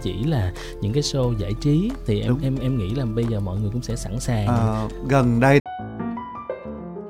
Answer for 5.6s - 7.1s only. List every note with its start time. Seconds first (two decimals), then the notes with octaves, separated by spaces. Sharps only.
5.66 F#5
5.79 A1
5.99 A#3
6.17 B5
6.35 D6
6.50 C5
6.65 D2
6.78 F3
6.96 G#3